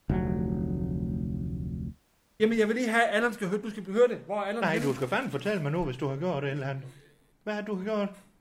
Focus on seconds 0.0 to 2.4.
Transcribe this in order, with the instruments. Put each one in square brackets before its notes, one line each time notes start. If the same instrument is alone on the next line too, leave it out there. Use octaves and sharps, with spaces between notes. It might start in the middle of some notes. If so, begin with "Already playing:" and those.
[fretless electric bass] F1 D2 F#3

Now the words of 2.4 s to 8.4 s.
Jamen, jeg vil lige have, at Allan skal høre, du skal høre det. Hvor er Allan Nej, henne? du skal fandme fortælle mig nu, hvis du har gjort et eller andet. Hvad har du gjort?